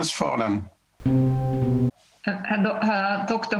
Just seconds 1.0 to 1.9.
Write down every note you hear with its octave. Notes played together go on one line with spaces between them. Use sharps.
C3 C4
C4
B2 B3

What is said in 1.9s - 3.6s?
Herr, Herr Dr.